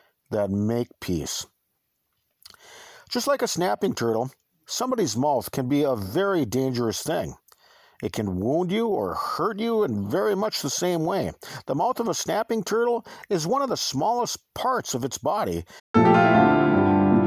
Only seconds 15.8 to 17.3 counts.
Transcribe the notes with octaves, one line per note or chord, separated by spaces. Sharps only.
A#2 F3 A3 A4
G4
F4
E4
D2 D3 A3 C4 F4
G2 D3 G3 D4
A#2 E4